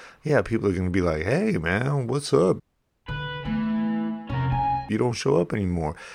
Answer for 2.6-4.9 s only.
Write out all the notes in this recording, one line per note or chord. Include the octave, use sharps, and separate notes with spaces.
D3 B4
E3 A3 B3
F2 C3 C#4 A#4
C#4 G#5